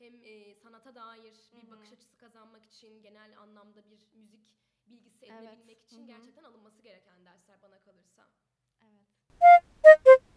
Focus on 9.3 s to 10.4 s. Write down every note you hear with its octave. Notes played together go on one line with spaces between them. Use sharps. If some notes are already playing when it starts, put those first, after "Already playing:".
F5
D#5
C5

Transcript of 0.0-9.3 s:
hem e, sanata dair bir Hı hı. bakış açısı kazanmak için genel anlamda bir müzik bilgisi Evet, edinebilmek için hı hı. gerçekten alınması gereken dersler bana kalırsa. Evet.